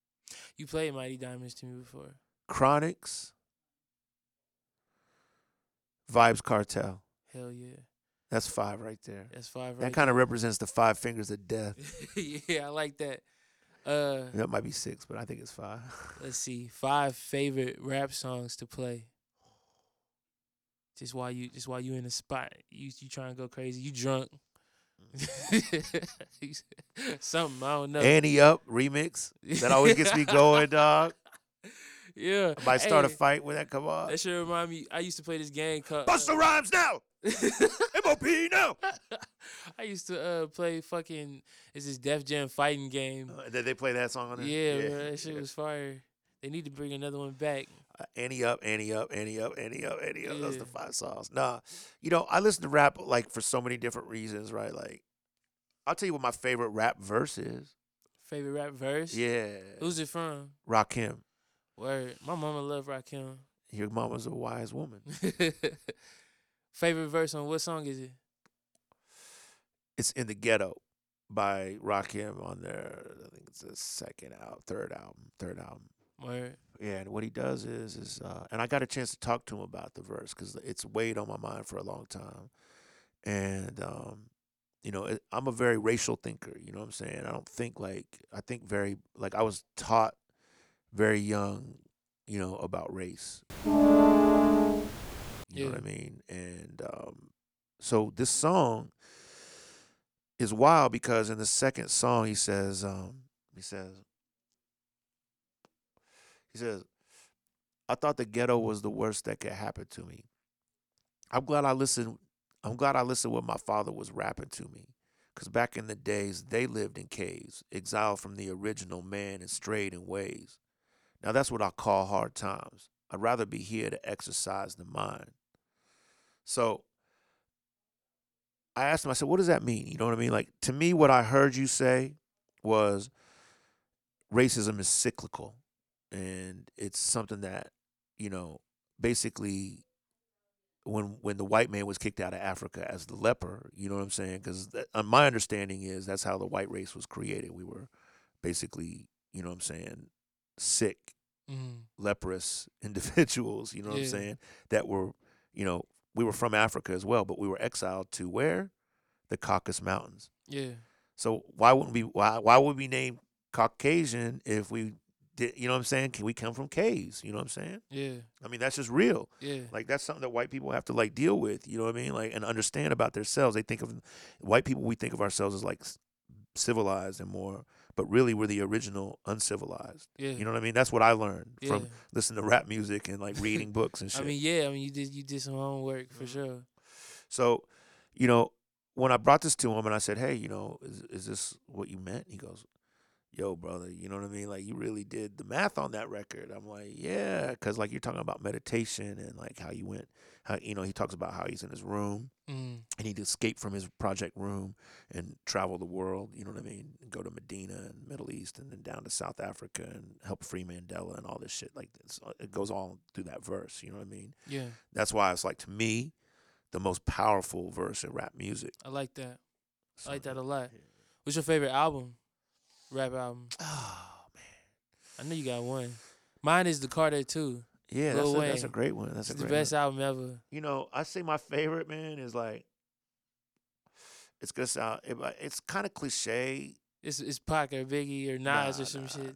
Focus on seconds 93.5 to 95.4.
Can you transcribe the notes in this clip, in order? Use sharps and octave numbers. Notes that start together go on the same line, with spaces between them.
G#3 A3 D4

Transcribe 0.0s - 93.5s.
You played Mighty Diamonds to me before. Chronixx, Vybz Kartel. Hell yeah. That's five right there. That's five. That kind of represents the five fingers of death. yeah, I like that. Uh, That might be six, but I think it's five. let's see. Five favorite rap songs to play. Just while you, just while you in the spot, you you trying to go crazy. You drunk. Something I don't know. Ante Up remix. That always gets me going, dog. yeah. I might start a fight when that come on. That should remind me. I used to play this game called. Bust the rhymes now. MOP now. I used to uh, play fucking. It's this Def Jam fighting game. Uh, Did they play that song on there? Yeah, bro, that shit was fire. They need to bring another one back. Ante up, Ante up, Ante up, Ante up, Ante up. Those are the five songs. Nah, you know, I listen to rap like for so many different reasons, right? Like, I'll tell you what my favorite rap verse is. Favorite rap verse? Yeah, Who's it from? Rakim. Word. My mama love Rakim. Your mama's a wise woman. Favorite verse on what song is it? It's in the ghetto by Rakim on their. I think it's the second album, third album, third album. Word. Yeah, and what he does is is uh, and I got a chance to talk to him about the verse because it's weighed on my mind for a long time, and um, you know it, I'm a very racial thinker. You know what I'm saying? I don't think like I think very like I was taught very young, you know, about race.